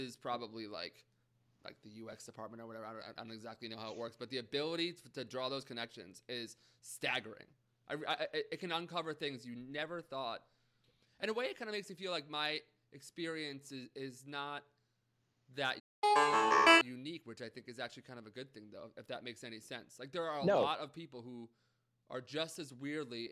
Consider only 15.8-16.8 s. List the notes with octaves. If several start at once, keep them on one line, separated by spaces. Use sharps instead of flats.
G#4
D3
A2
C#2
E4